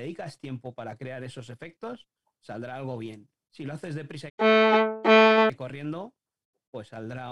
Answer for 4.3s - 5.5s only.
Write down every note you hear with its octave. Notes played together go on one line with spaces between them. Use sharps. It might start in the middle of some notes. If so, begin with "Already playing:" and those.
A3
A3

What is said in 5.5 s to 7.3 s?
y corriendo, pues saldrá